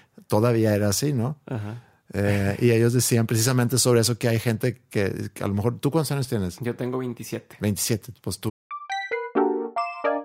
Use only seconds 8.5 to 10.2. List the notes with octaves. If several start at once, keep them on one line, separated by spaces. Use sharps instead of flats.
D6
G5 B6
A#4 B4 F#6 C7
A#3 D4 F#4 G4 A4 A#4
F5 A#5 C6 D6 E7
D4 A#4 D5 D#5 F5 G#5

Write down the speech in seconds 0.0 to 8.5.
todavía era así, ¿no? Ajá. Eh, y ellos decían precisamente sobre eso que hay gente que, a lo mejor, ¿tú cuántos años tienes? Yo tengo 27. 27, pues tú.